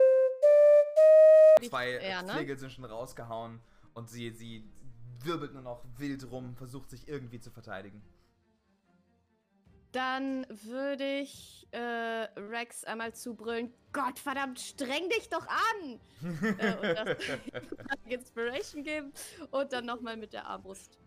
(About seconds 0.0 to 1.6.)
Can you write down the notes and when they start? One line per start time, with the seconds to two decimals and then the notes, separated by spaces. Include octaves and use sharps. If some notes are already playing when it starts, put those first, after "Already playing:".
Already playing: C5
0.43 D5
0.96 D#5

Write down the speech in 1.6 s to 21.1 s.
zwei Ja, ne? Flegel sind schon rausgehauen und sie, sie wirbelt nur noch wild rum, versucht sich irgendwie zu verteidigen. Dann würde ich äh, Rex einmal zubrüllen: Gott verdammt, streng dich doch an! äh, und das Inspiration geben und dann nochmal mit der Armbrust